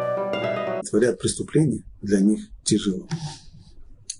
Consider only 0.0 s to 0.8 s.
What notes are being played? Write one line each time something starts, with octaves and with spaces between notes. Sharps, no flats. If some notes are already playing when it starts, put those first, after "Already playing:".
Already playing: B2 F#3 D5
G3
F5
B2 E5
D#5
F#3